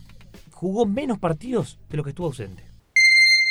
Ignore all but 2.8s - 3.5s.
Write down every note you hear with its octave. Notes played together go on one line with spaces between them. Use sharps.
C7